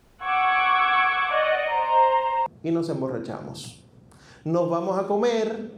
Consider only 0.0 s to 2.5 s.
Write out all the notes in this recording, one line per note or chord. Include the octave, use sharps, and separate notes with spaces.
F#5 C#6 D6 E6 G#6
D5 D#5 F#5
C5 A#5